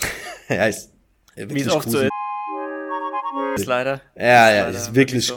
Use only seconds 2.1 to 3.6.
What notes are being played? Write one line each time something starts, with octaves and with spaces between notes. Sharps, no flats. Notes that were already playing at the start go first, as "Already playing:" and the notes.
Already playing: G#5 C6
D#4 G4 C#5
A#5 C#6
A#5 C#6
G#5 C6
A#5 C#6
C#4 G#4 C5 A#5 C#6